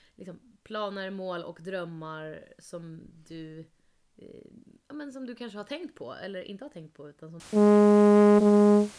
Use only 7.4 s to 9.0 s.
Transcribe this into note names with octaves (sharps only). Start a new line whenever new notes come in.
G#3
G#3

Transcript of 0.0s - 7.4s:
liksom, planer, mål och drömmar som du eh, ja, men som du kanske har tänkt på eller inte har tänkt på utan som